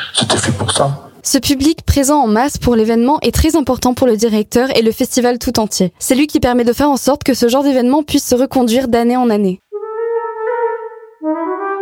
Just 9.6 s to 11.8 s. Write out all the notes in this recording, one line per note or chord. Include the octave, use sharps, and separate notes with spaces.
G#4
A4
A#4
A4
A4
B4
A#4
A4
D#4
E4
F#4
G4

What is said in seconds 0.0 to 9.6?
c'était fait pour ça. Ce public présent en masse pour l'événement est très important pour le directeur et le festival tout entier. C'est lui qui permet de faire en sorte que ce genre d'événement puisse se reconduire d'année en année.